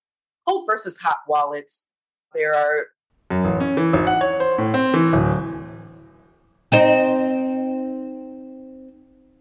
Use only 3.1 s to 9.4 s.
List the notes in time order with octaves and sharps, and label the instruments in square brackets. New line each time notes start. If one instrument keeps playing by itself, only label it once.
[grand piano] F#2
A1
C#4
E3
G#1
F#5
C#5
C5
A2
C4
E3
D1
[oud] C4 D#4 C5